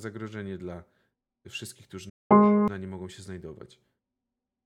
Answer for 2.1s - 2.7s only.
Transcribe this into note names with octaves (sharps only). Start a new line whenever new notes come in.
G#3 C6